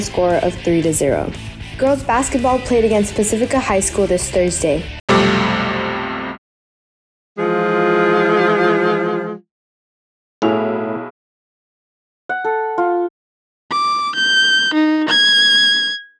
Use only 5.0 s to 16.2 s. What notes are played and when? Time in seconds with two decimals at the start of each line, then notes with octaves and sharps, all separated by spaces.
5.09 B1 F2 C3 G3 A3 D6
7.37 E3 F3 G#3 F4
10.42 B1 A2 E4 F#4 G#4 F7
12.29 F#5
12.45 A4
12.78 F4
13.71 D6
14.15 G6
14.74 D#4
15.09 G#6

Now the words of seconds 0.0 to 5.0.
score of 3 to 0. Girls basketball played against Pacifica High School this Thursday.